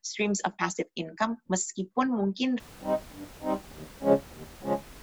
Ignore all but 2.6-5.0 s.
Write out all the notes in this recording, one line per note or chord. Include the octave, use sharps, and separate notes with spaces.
G3 C4 D#4
G2
G3 C4 D#4
D#2
C#3 F3 G#3 C#4
D#2
C#3 F3 G#3 C#4